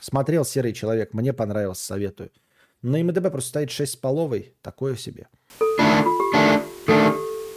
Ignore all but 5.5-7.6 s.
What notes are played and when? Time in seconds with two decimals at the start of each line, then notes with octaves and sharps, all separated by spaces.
5.61 A4
5.79 D#3 A3 D4 F4
6.06 F4
6.20 G4
6.34 D#3 A3 D4
6.88 D#3 A3 D4 A4
7.06 G4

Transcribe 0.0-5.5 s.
Смотрел «Серый человек», мне понравился, советую. На МДБ просто стоит 6 с половой, такое себе.